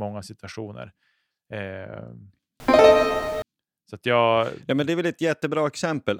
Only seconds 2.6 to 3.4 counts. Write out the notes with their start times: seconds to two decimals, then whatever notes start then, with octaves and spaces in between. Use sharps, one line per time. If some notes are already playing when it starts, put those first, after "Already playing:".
2.68 C4
2.74 D#5
2.79 A4
2.84 D#5